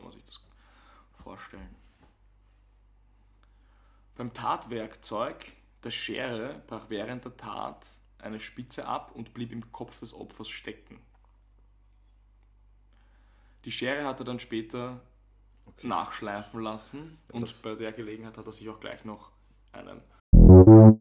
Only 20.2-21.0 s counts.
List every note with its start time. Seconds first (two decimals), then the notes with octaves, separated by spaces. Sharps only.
20.33 E1
20.49 F#2
20.67 A2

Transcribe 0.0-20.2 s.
man sich das vorstellen. Beim Tatwerkzeug der Schere brach während der Tat eine Spitze ab und blieb im Kopf des Opfers stecken. Die Schere hat er dann später nachschleifen lassen und das- bei der Gelegenheit hat er sich auch gleich noch einen